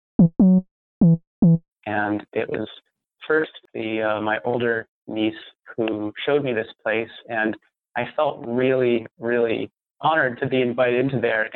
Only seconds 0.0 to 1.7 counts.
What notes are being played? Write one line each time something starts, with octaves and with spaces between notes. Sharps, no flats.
E3
F#3
E3
E3